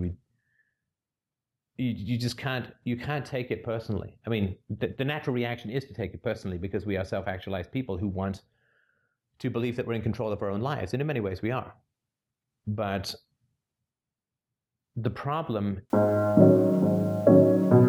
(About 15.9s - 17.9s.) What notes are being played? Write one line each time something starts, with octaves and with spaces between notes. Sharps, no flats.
G#2
D#3 F#3 C#4
G#2
D#3 F#3 C#4
B2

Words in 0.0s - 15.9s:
we, you, you just can't you can't take it personally. I mean, the, the natural reaction is to take it personally because we are self-actualized people who want to believe that we're in control of our own lives, and in many ways we are. But the problem